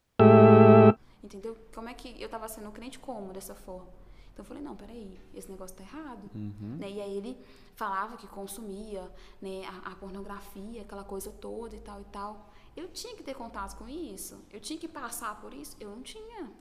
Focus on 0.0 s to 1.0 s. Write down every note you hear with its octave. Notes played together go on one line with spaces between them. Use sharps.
A2 G#3 A3 G4 E5